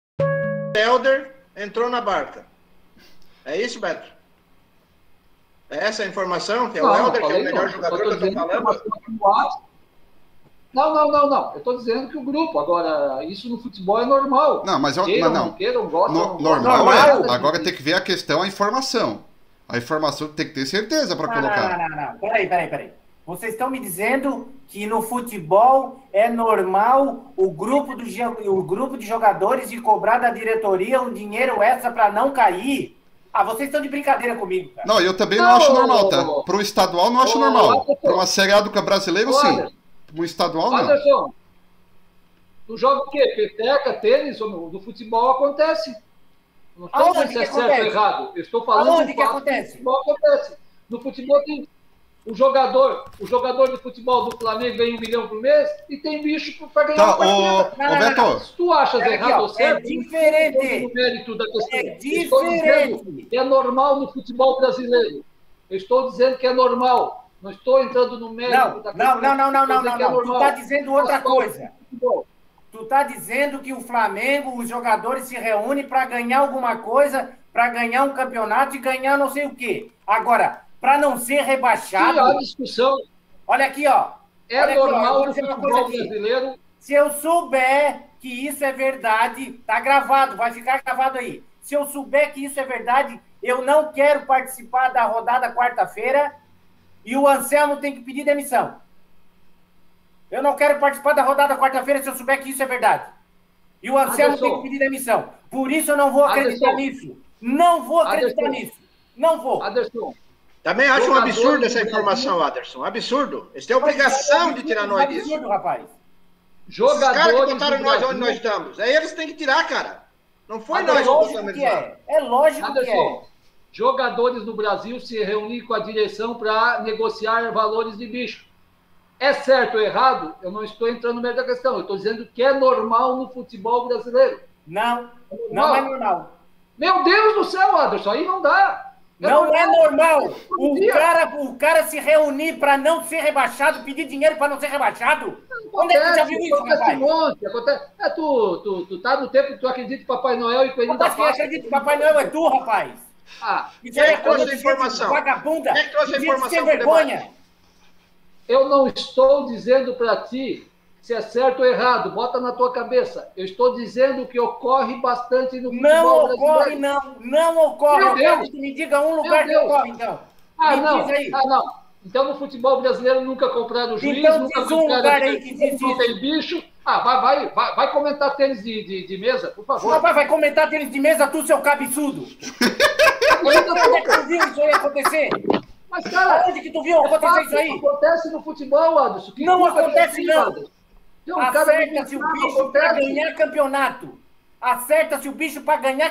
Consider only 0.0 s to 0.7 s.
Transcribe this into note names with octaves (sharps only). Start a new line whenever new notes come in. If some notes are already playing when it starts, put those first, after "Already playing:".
D#3 C#5
G#3